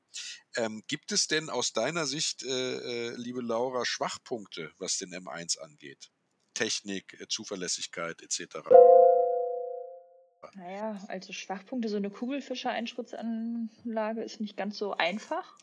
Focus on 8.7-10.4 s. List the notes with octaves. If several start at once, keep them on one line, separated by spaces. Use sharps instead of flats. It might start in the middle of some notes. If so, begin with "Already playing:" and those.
B4 C5 F5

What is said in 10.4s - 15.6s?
Naja, also Schwachpunkte, so eine Kugelfischer-Einspritzanlage ist nicht ganz so einfach.